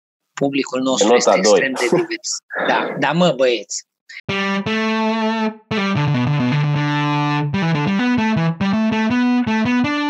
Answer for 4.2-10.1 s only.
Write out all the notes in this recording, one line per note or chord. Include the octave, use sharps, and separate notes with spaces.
G3
A3
A3
G3
D3
D3
B2
D3
B2
D3
D3
D3
G3
E3
D3
G3
B3
A3
E3
G3
A3
A3
B3
A3
B3
D4